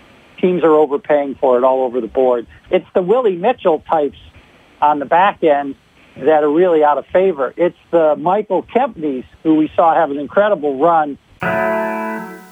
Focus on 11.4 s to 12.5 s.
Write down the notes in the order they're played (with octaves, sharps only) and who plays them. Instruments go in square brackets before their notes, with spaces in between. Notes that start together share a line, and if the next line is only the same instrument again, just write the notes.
[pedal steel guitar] F#3 A3 E4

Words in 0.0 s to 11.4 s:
teams are overpaying for it all over the board. It's the Willie Mitchell types on the back end that are really out of favor. It's the Michael Kempneys who we saw have an incredible run